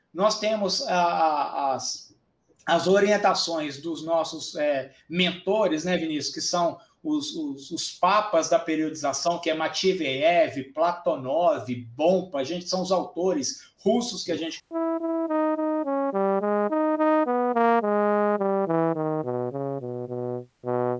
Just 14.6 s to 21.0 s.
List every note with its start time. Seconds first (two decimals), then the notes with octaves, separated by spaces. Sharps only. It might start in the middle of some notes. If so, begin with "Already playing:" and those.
14.72 E4
15.00 E4
15.28 D#4
15.57 D#4
15.85 C#4
16.13 G3
16.41 G#3
16.70 D#4
16.98 D#4
17.27 B3
17.55 A#3
17.82 G#3
18.39 G3
18.67 E3
18.96 D#3
19.24 B2
19.52 C#3
19.81 B2
20.08 B2
20.65 B2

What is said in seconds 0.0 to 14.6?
nós temos a, a, as, as orientações dos nossos é, mentores, né, Vinícius, que são os, os, os, papas da periodização, que é Matveev, Platonov, Bompa, a gente são os autores russos que a gente